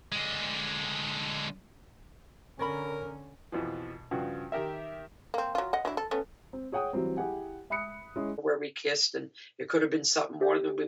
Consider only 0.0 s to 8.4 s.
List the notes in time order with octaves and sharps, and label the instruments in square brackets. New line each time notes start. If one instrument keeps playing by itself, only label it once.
[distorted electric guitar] D3 G#3
[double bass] D3 C#4 [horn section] A#4 [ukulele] C#5 B5
[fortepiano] F2 B2 E3 F3
G2 C#3 F3 F#4
D#3 G4 A#4 E5
[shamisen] A#3 C4
F#3 F4
D#5 F#5
F#3 D4 E4
A4
A3 B3 C#4
[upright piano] C4
G#4 C#5 F#5 G5 D#6
E3 F#3 G3 C4
E4 G4 G#4 F#5 G#5
E5 B5 D#6 F#6 C#7
G#3 C#4 E4 G#4